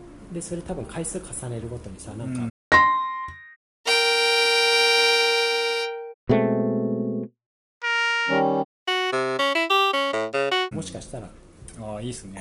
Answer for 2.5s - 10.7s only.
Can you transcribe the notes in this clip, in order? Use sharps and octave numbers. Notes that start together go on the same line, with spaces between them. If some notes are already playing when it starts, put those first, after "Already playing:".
C6 A#6
A#4 G5
B2 G#3 A3 C4
A#4
D#3 G3 C#4
F#4
C3
C#4
E4
G4
C#4
A2
C#3
F#4